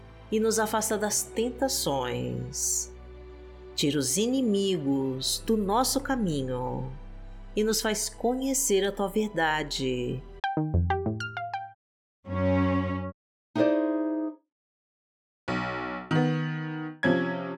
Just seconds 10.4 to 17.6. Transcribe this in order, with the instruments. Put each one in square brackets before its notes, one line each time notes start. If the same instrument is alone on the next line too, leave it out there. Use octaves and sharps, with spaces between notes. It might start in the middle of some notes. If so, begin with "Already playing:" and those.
[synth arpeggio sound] G5
D#3
F2
G4
A2
F6
F5
G5
[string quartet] F#2 [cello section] C#4
[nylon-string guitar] D#4 E4 G#4 A#4 C5 D5
[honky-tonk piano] B1
D#3 B3
C3 F3 C#4 G#6